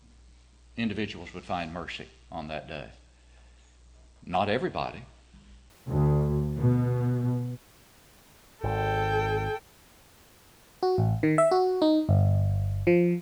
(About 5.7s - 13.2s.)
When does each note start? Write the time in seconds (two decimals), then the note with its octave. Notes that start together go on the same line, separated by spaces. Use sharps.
5.88 D2
6.61 B2
8.64 G#1 A4 G5
10.83 F#4
10.98 A1
11.23 D#3
11.38 E5
11.51 F#4
11.82 D#4
12.09 G1
12.87 F3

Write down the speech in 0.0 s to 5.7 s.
individuals would find mercy on that day. Not everybody.